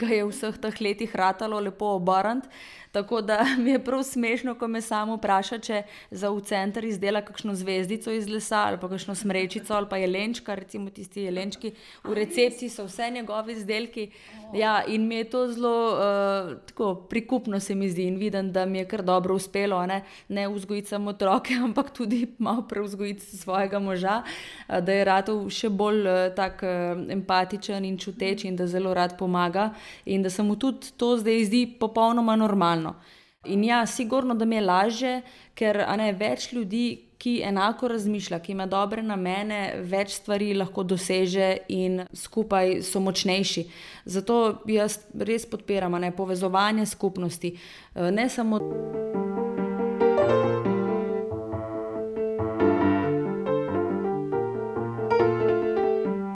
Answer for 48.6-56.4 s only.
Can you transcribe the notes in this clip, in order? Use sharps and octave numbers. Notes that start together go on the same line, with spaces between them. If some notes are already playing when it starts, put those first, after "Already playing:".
Already playing: D#3 G4
A3
A3
G3
A#3
G3
A#3
A#3 G4 A#4
A#2 D5
A4 C5
A#2
G3
A3
A3
A2
A2
A3
A3
A3
A2
G2 F4 A4
G2
D3
G3
D3 A4 C5
G2
F4 A4
G3
G4
D3
A#2 G4 A#4
A3
A#2
A3
A#4
A#2 F4 A4
A3
F4
A3
G4
A3
G3